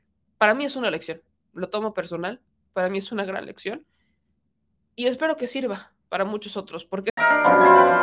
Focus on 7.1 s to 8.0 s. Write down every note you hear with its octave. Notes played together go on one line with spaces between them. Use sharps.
D#4 A#4 E5 A#5
D4
F#2 B2 F3 G3
C5 D5 E5 G#5
B4 C5 G5 B5
F3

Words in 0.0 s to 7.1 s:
Para mí es una lección, lo tomo personal, para mí es una gran lección y espero que sirva para muchos otros, porque